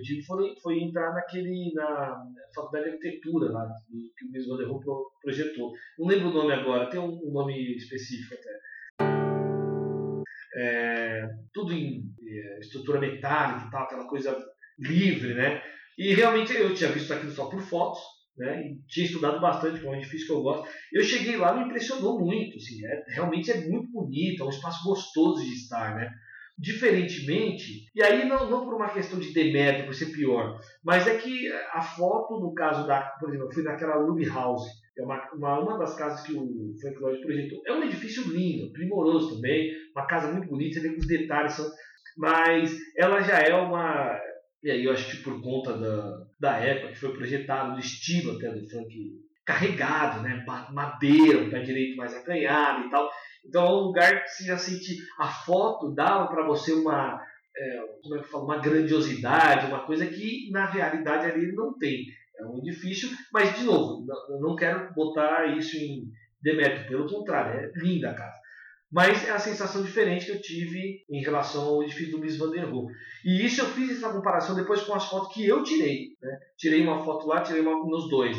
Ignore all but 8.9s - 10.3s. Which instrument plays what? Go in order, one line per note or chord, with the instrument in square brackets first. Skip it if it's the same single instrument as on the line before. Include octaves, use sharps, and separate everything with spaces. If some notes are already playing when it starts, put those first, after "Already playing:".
[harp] A2 D3 F#4 G4